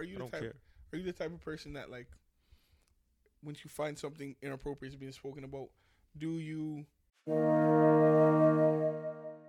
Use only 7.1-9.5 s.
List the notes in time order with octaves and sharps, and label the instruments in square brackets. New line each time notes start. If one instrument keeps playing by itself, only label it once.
[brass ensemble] D#3 A#3 [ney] D#5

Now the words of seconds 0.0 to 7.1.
you the don't type? care. Are you the type of person that like, once you find something inappropriate is being spoken about, do you